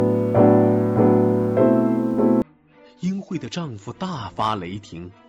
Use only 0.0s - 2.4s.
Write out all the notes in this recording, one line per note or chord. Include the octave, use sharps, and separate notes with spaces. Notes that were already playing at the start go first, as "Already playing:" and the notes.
Already playing: A2 F#3 B3 D4
A2 F#3 B3 D4 D5
A2 F#3 B3 D4
B2 A3 C4 E4 C5 E5
B2 A3 C4 E4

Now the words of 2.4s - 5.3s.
英惠的丈夫大发雷霆。